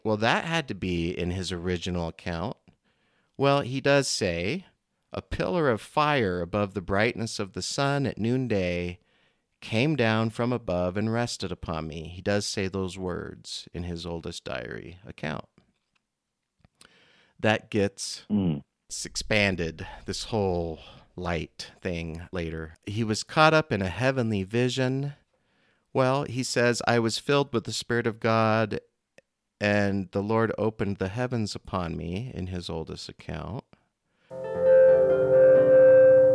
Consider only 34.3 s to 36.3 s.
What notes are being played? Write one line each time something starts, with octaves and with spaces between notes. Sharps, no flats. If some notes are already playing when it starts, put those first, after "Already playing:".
Already playing: F1
A4
F2
A4
D2 G4
F4
C3
D4
A#1 C4
A#2